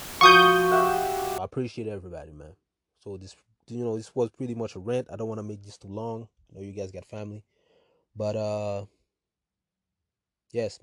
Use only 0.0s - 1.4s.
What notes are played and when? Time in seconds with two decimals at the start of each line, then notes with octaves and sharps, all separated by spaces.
0.21 F3 F#4 C#6 D#6 G6
0.71 G4 E5 F#5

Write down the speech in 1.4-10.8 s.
I appreciate everybody, man. So this, you know, this was pretty much a rant. I don't want to make this too long. I know you guys got family, but uh, yes,